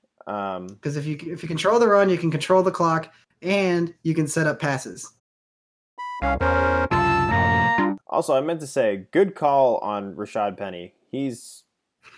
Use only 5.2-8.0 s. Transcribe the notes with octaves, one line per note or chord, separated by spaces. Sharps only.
B5
C2 C#4 F5
E2 C#4 A#4 C5
C#2 F#2 C3 F4 A5 E6
F#2 A2 C3 F3 A#3 A#5
G3 D4 F4